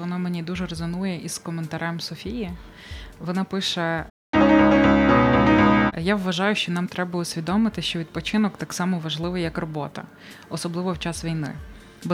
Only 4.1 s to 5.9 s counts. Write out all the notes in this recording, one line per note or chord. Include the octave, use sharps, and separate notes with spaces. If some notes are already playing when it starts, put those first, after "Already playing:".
C#2 D#4
C#4
D#4
C#2
C#4
C#2
B2 C#4
C#2
D#4
C#2